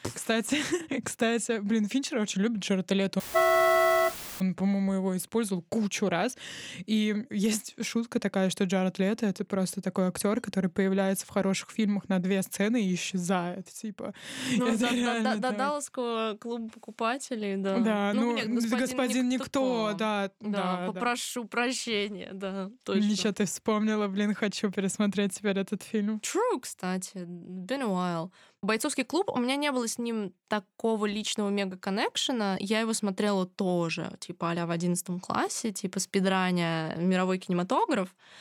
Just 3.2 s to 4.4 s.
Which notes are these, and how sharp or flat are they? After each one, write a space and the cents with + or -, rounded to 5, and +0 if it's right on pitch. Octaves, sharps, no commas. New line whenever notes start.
F#4 -25 E5 +0